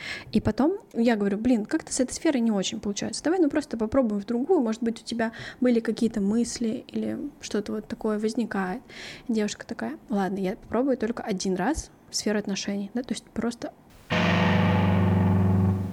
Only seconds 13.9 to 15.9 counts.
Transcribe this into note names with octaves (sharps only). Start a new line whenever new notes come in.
G2 F3 A3 B4 D#5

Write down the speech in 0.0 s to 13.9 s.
И потом я говорю, блин, как-то с этой сферой не очень получается. Давай ну просто попробуем в другую. Может быть, у тебя были какие-то мысли или что-то вот такое возникает. И девушка такая, ладно, я попробую только один раз в сферу отношений. Да? То есть просто,